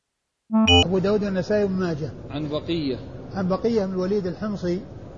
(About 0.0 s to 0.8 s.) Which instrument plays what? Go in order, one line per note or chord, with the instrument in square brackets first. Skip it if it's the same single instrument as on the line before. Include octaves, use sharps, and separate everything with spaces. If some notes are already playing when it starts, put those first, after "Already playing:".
[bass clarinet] A3
[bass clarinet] F2 [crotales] D#7 F#7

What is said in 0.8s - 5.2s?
أبو داود النسائي بن ماجه. عن بقية. عن بقية من الوليد الحمصي